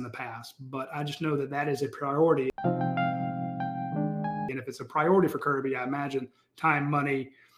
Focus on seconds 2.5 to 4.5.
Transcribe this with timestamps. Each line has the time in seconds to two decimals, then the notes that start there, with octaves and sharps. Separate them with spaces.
2.58 G5
2.64 C3 F3 C4 D#4 F5
2.81 G5
2.97 F5
3.60 G5
3.92 D#3 G#3 D4
4.24 G#5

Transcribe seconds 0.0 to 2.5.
the past, but I just know that that is a priority.